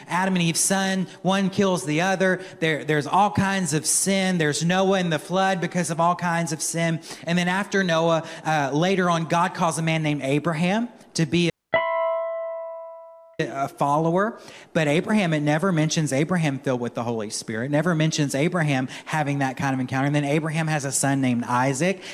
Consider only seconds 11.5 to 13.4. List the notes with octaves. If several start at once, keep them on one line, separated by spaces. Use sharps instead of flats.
E5 B5 C6